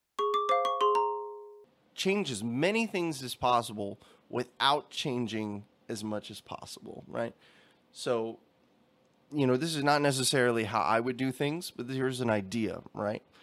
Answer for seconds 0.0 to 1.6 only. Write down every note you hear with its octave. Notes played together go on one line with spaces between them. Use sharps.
G#4 C#6
D6
C5 F5 D6
C#6
G#4 C6
A#5